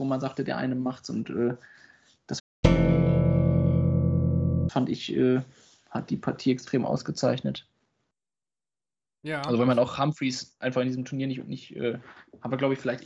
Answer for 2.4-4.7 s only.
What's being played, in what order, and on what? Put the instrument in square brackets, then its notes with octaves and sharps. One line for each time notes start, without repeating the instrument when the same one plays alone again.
[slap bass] F1 E3